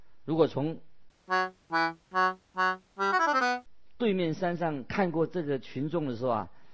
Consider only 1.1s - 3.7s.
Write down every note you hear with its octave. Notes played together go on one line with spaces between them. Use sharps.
F#3
E3
F#3
F#3
G3
F#4
E4
D4
C4
B3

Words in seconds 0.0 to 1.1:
如果从